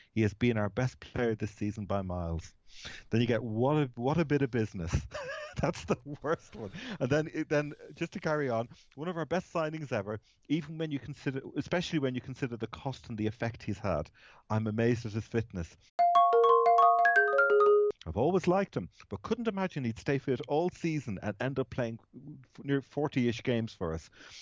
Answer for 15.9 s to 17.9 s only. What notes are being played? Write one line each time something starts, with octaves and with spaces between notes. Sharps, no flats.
F5
F5 C#6
A#4
C#6
A#4 C6
F5
C#6
F5 D#6
F5
G#6
G#4 G6
D#6
C#5
F6
G#4
D#6
G#4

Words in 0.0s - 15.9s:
He has been our best player this season by miles. Then you get what a what a bit of business. That's the worst one. And then then just to carry on, one of our best signings ever. Even when you consider, especially when you consider the cost and the effect he's had, I'm amazed at his fitness.